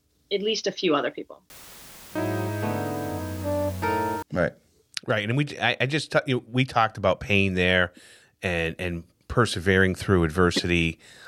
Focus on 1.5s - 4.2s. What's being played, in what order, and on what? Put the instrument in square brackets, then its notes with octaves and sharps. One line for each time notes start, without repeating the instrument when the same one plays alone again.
[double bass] G#2 [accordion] F#3 [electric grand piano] D#4 E4
[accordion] D3 [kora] A3 B3
[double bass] F#2
[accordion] D4
[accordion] A2 [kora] D#4 A4 A#4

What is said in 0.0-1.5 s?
at least a few other people.